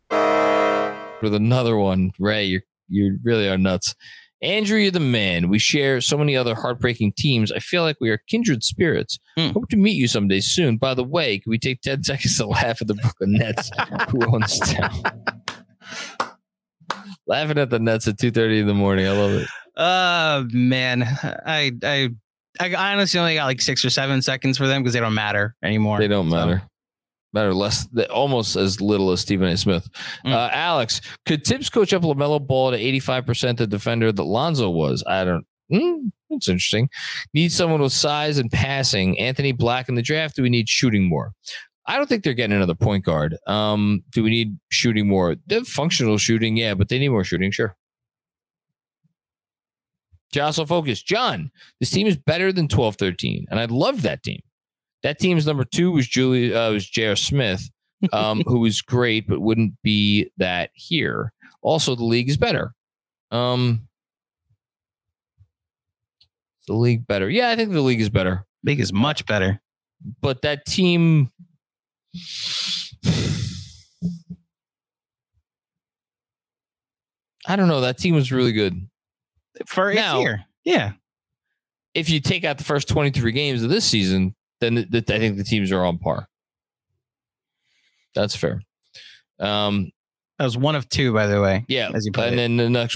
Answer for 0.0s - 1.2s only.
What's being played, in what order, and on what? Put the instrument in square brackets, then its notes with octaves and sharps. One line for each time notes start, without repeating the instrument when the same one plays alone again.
[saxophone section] G#2 C#3 A#3 C5 D#5 E5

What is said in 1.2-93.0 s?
with another one. Ray, you you really are nuts. Andrew, you're the man. We share so many other heartbreaking teams. I feel like we are kindred spirits. Hmm. Hope to meet you someday soon. By the way, can we take 10 seconds to laugh at the Brooklyn Nets who owns town? Laughing at the Nets at 2.30 in the morning. I love it. Uh man, I I I honestly only got like six or seven seconds for them because they don't matter anymore. They don't So, matter. Less, almost as little as Stephen A. Smith. Mm. Uh, Alex, could Thibs coach up Lamelo Ball to eighty five percent the defender that Lonzo was? I don't. Mm, that's interesting. Need someone with size and passing. Anthony Black in the draft. Do we need shooting more? I don't think they're getting another point guard. Um, do we need shooting more? They're functional shooting, yeah, but they need more shooting, sure. Jostle focus. John, this team is better than 12 13, and I love that team. That team's number two was Julie, uh, was J.R. Smith, um, who was great, but wouldn't be that here. Also, the league is better. Um, the league better? Yeah, I think the league is better. League is much better. But that team, I don't know. That team was really good. For its Now- year. Yeah. If you take out the first 23 games of this season, then th- th- I think the teams are on par. That's fair. Um, That was one of two, by the way. Yeah, As you put and it. then the next